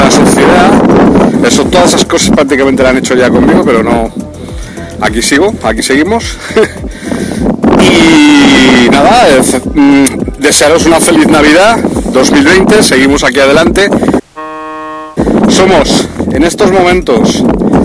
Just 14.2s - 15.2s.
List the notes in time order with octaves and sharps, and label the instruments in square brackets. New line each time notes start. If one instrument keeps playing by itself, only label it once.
[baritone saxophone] D#3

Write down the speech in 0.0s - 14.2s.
la sociedad. Eso, todas esas cosas prácticamente las han hecho ya conmigo, pero no. Aquí sigo, aquí seguimos. y nada, mm, desearos una feliz Navidad 2020, seguimos aquí adelante.